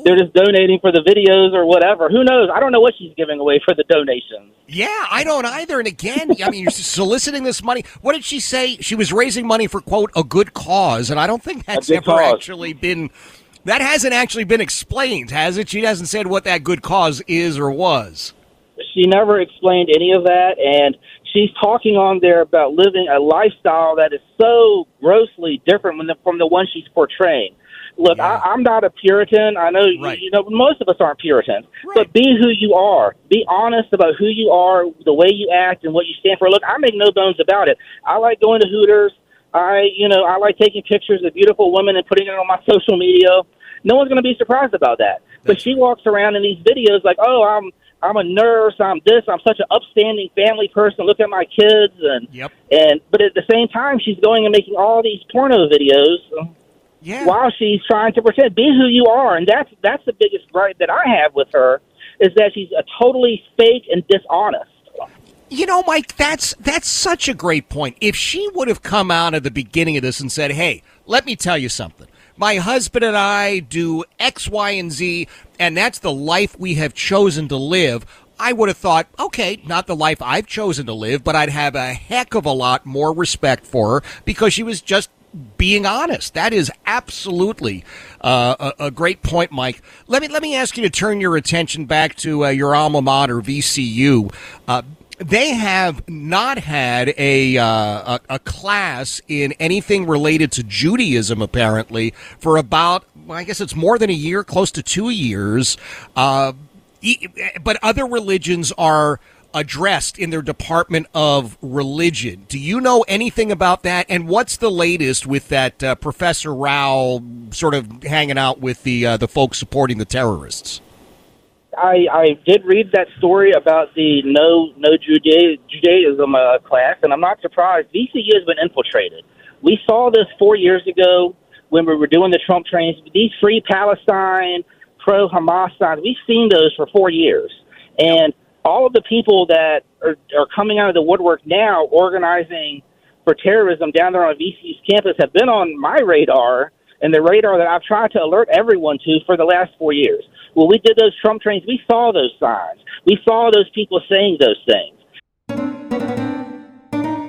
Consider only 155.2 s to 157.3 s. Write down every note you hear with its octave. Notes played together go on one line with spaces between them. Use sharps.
C#4
C4 D4
B3 C#4
C4 D4
B3 C#4
C4 D4
D4
D#4